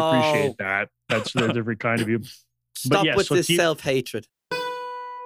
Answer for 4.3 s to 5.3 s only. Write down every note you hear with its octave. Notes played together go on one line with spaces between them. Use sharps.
B4